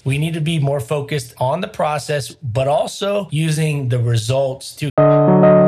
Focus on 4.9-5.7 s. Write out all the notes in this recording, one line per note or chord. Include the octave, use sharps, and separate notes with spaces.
D3 D#5
F#3
D#5